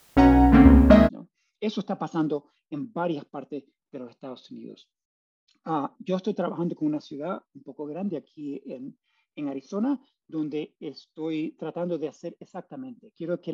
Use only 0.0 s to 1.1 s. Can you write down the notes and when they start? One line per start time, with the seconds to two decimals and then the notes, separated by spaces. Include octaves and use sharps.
0.17 B1 C#4 F#5 A#5
0.52 D3 A3 A#3 C4 C#4
0.65 C#2
0.90 D#3 G#3 A#3 D#5 E5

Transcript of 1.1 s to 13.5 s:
¿no? Eso está pasando en varias partes de los Estados Unidos. Uh, yo estoy trabajando con una ciudad un poco grande aquí en, en Arizona, donde estoy tratando de hacer exactamente. Quiero que